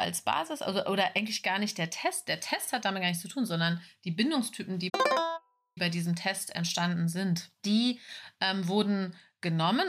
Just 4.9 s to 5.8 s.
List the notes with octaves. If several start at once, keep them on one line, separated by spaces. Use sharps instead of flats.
G4
C5
D5
C4
E4